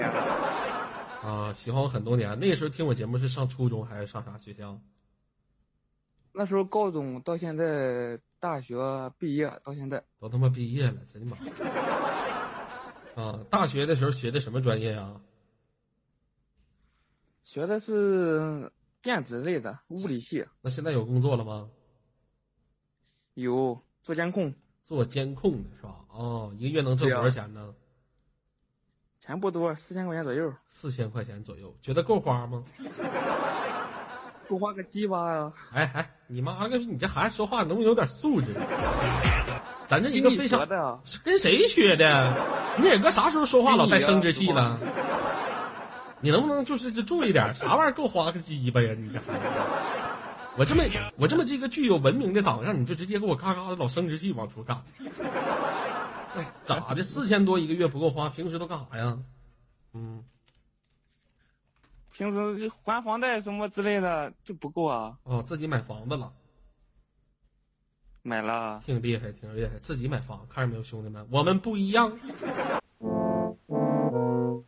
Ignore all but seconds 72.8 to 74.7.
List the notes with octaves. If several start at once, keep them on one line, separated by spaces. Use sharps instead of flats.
G#1 F2 A2 F3 A3
D3 D#3 A3 A#3 C4
B2 A#4